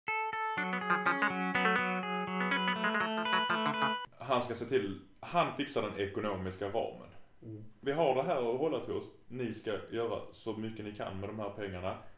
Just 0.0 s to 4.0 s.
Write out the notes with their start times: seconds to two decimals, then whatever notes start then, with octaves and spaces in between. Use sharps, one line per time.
0.08 A4
0.33 A4
0.57 F#3 D4
0.73 B3
0.81 G#4
0.90 F3
1.06 F3 C#4
1.22 G#3
1.30 F#3
1.55 F#3 B3
1.65 A3
1.76 F#3 B3
2.03 G#4
2.27 F#3
2.40 B3
2.51 C#4 B4
2.68 B3
2.76 A3
2.84 G#3
2.94 G#3
3.00 F#3 A3
3.17 F3
3.25 B4
3.33 F#3
3.49 F3 A3
3.66 D3
3.74 B4
3.82 C#3